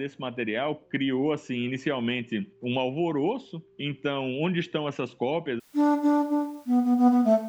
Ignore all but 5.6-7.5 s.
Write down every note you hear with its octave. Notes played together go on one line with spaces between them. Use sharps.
D4
D4
D4
B3
B3
B3
B3
A3